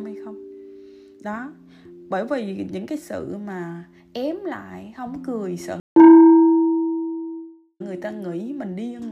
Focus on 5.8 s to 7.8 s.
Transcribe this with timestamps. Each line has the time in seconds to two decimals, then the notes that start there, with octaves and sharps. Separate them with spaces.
5.96 E4 A#5